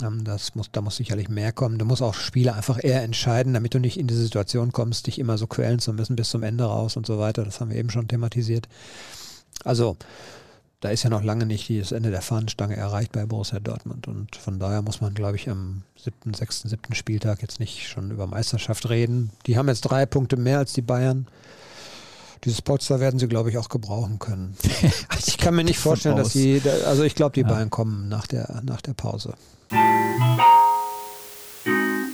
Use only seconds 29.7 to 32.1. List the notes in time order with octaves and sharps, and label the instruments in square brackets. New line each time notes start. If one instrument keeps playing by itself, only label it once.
[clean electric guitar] A2 G3 F4 A5
B2 E4
G#4 C5 F#5 A#5
G#3 C4 D#4 F#4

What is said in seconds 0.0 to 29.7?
Ähm, das muss, da muss sicherlich mehr kommen. Du musst auch Spiele einfach eher entscheiden, damit du nicht in die Situation kommst, dich immer so quälen zu müssen bis zum Ende raus und so weiter. Das haben wir eben schon thematisiert. Also, da ist ja noch lange nicht das Ende der Fahnenstange erreicht bei Borussia Dortmund. Und von daher muss man, glaube ich, am siebten, sechsten, siebten Spieltag jetzt nicht schon über Meisterschaft reden. Die haben jetzt drei Punkte mehr als die Bayern. Dieses Polster werden sie, glaube ich, auch gebrauchen können. ich kann mir nicht vorstellen, dass sie, also ich glaube, die ja. beiden kommen nach der, nach der Pause.